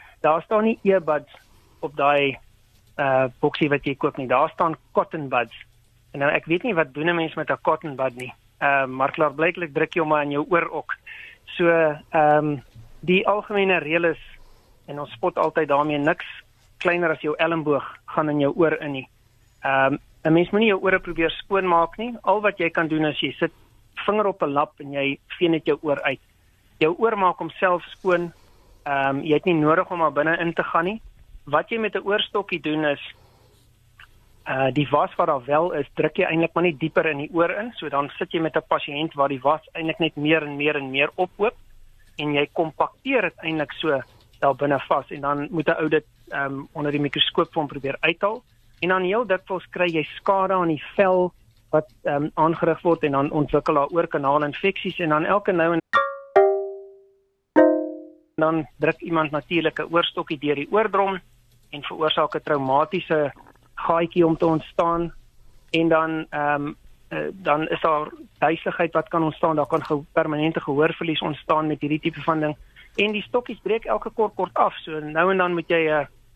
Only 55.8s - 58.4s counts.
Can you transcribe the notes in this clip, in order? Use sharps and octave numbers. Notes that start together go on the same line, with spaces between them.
C#5 C#6 D6 F6 A#6
G4 D#5 F5 G5
D#4 F4 C5 D#5 E5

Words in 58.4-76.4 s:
dan druk iemand natuurlik 'n oorstokkie deur die oordrom en veroorsaak 'n traumatiese gaatjie om te ontstaan en dan ehm um, uh, dan is daar duisigheid wat kan ontstaan daar kan ge permanente gehoorverlies ontstaan met hierdie tipe van ding en die stokkies breek elke kort kort af so nou en dan moet jy 'n